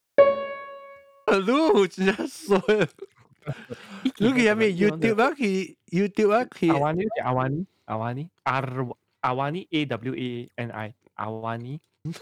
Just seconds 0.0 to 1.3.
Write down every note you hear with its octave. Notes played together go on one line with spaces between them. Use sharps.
C#5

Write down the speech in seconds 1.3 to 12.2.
lu 真系衰。lu 佢有咩 YouTube 啊？佢 YouTube 啊？佢阿瓦尼阿瓦尼阿瓦尼阿 阿瓦尼 A W A N I 阿瓦尼。